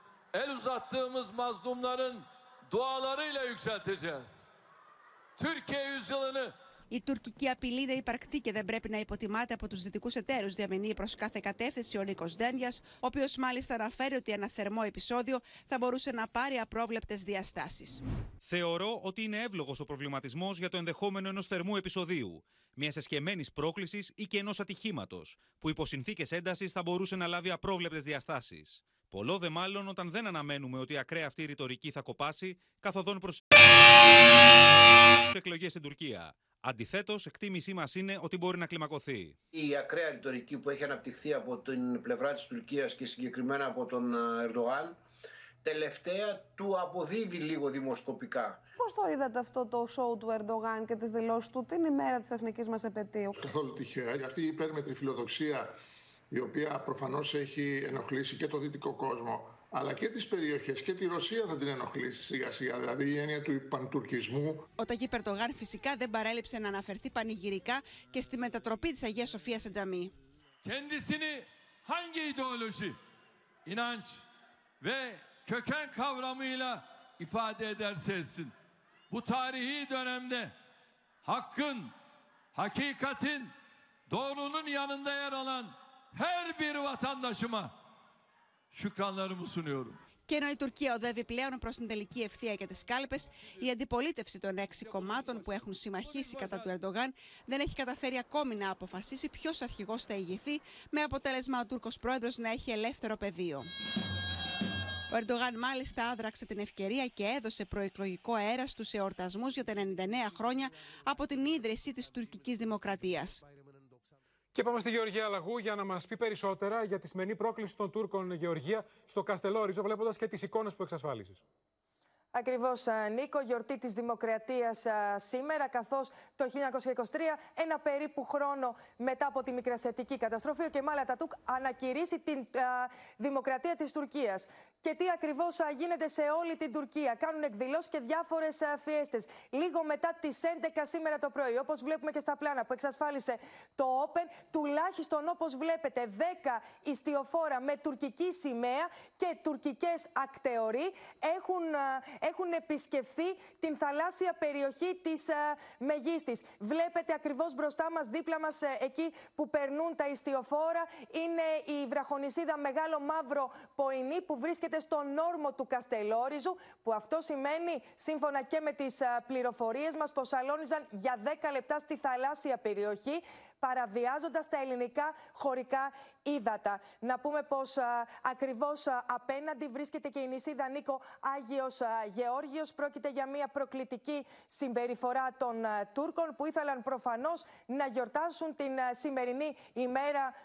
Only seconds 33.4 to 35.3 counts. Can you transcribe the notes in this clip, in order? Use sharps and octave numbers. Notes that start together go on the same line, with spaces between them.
D5 G#5